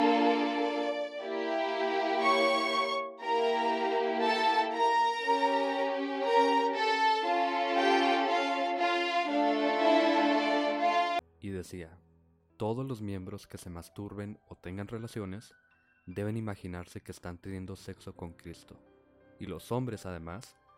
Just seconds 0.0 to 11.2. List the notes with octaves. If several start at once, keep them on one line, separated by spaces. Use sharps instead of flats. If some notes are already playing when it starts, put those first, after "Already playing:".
Already playing: A#3 D4 F4 A4
D5
A#3 E4 G4
C#5 C#6
A#3 E4 G4 A#4 A#5
A4 A5
A#4 A#5
C#4 G4
A#4 A#5
A4 A5
C#4 F4 A4
G4 G5
F4 F5
F4 F5
A3 D4 F4 A4
E4 E5
D5
F4 F5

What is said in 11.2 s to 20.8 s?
y decía, todos los miembros que se masturben o tengan relaciones deben imaginarse que están teniendo sexo con Cristo. Y los hombres además